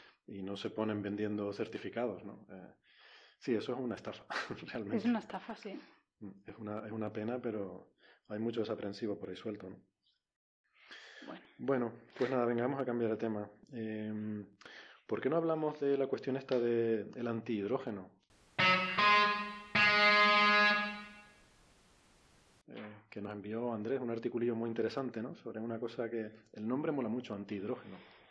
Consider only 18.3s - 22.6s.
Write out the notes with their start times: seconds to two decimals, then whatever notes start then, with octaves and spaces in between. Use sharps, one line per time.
18.60 F#3
18.99 G#3
19.76 G#3